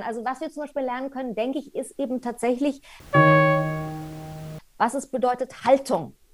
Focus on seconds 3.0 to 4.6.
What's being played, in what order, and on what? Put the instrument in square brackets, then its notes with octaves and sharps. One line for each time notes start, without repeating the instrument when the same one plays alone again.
[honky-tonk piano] D#3 [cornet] C#5